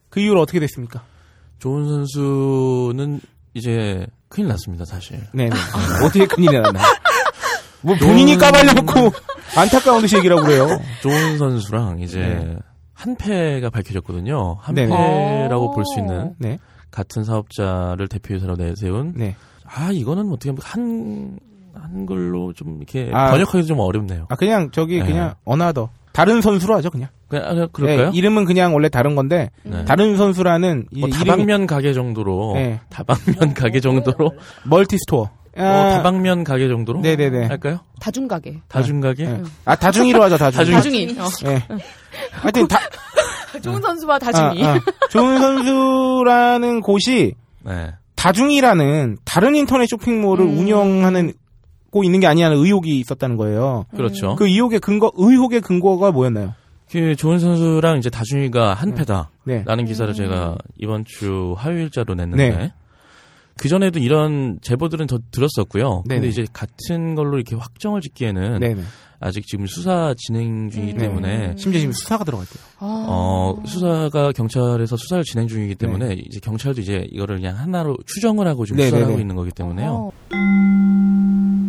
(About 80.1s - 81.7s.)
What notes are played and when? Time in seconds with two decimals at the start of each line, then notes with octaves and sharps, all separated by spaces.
80.31 G3 F4